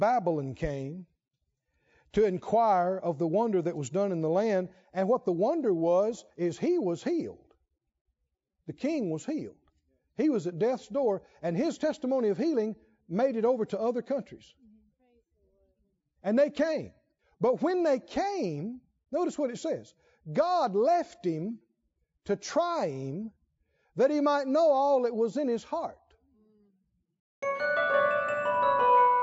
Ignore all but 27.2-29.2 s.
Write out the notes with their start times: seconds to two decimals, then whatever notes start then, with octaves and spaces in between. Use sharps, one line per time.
27.42 C#5 C#7
27.60 D5 F#6
27.77 E5 D6
27.90 C#5
27.94 D5 D6
28.11 E7
28.28 D5 E7
28.45 D5 B5
28.62 C#5 E6
28.79 B4 B5
28.97 C#7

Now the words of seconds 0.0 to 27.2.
Babylon came to inquire of the wonder that was done in the land. And what the wonder was, is he was healed. The king was healed. He was at death's door, and his testimony of healing made it over to other countries. And they came. But when they came, notice what it says God left him to try him that he might know all that was in his heart.